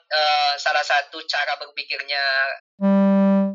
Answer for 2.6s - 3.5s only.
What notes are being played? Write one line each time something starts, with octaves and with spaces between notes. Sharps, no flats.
G3